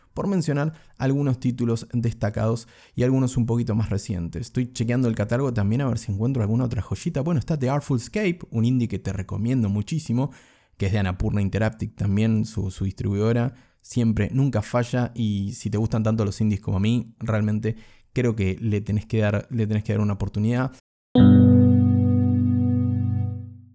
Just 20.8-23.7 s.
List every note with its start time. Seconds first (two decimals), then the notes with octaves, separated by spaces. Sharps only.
21.15 G2 B2 B3